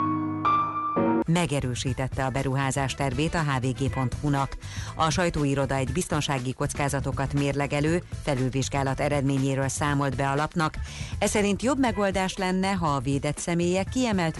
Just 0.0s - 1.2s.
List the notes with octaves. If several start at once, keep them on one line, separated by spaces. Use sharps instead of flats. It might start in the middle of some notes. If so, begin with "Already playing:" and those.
Already playing: G#2 D#3 B3 C#6
D6
A2 F#3 A#3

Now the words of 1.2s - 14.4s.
megerősítette a beruházás tervét a hvg.hu-nak. A sajtóiroda egy biztonsági kockázatokat mérlegelő felülvizsgálat eredményéről számolt be a lapnak. Ez szerint jobb megoldás lenne, ha a védett személyek, kiemelt